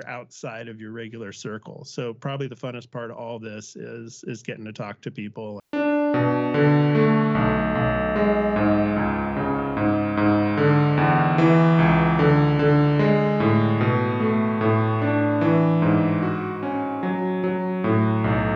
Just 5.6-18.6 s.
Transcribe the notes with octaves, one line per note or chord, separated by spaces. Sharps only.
D4
B2
D3
A3
B1
B1
G#3
G#2
C#2
C#3
G#2
G#2
D3
E2
E3
C#2
D3
D3
G#3
A2
B2
A3
A2
D4
E3
G#2
F#4
C#4
F#3
F#3
A2
B1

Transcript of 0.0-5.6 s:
are outside of your regular circle. So probably the funnest part of all this is is getting to talk to people.